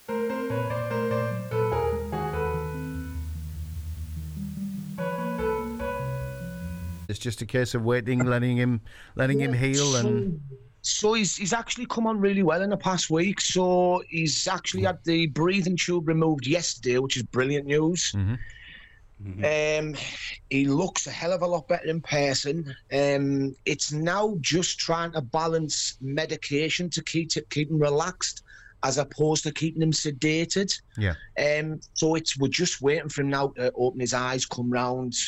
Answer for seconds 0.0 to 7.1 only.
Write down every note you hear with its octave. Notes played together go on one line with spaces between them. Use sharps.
A3 A#4 C5
C4 A#4 C5
A#2 B4 C#5
A#2 C5 D5
A3 A#4 C5
A#2 C5 D5
F#3
A#2 A4 B4
D#2 G#4 A#4
G#3
D#3 F#4 G#4
D#2 A4 B4
D#3
C4
D#2
D#2
D#3
D#2
D#2
D#2
D#3
G3
G3
D#3
F3 B4 C#5
A#3 B4 C#5
C2 A4 B4
A#3
C2 B4 C#5
C3
C2
F3
E2
E2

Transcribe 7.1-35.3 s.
It's just a case of waiting, letting him letting him heal and So he's he's actually come on really well in the past week. So he's actually had the breathing tube removed yesterday, which is brilliant news. Um, he looks a hell of a lot better in person. Um, it's now just trying to balance medication to keep it, keep him relaxed, as opposed to keeping him sedated. yeah. Um, so it's we're just waiting for him now to open his eyes, come round,